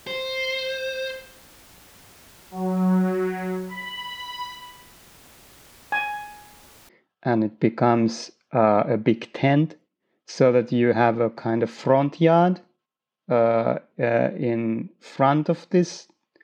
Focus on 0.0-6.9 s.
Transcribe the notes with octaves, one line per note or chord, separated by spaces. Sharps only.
C5
F#3
B5
G#5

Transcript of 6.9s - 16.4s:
and it becomes uh, a big tent so that you have a kind of front yard uh, uh, in front of this